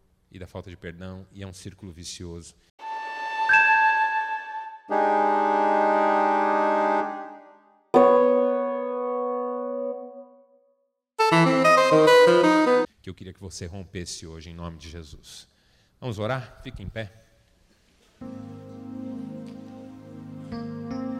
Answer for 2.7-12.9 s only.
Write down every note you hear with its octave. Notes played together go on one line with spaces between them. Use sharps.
A5
G6 G#6 E7
G#3 D4 D#4 G4 G#4
B3 C#5
A4
E3
C4
D#5
C5
D#3
B4
F3
D#4
B3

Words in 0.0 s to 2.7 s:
e da falta de perdão, e é um círculo vicioso